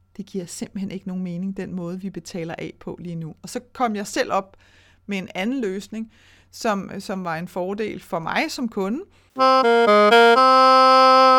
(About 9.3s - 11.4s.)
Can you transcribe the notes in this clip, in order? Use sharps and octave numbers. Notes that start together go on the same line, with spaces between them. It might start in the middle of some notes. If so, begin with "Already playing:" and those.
C4
A#3
G#3
A#3
C4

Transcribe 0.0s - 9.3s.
det giver simpelthen ikke nogen mening, den måde, vi betaler af på lige nu. Og så kom jeg selv op med en anden løsning, som, som var en fordel for mig som kunde.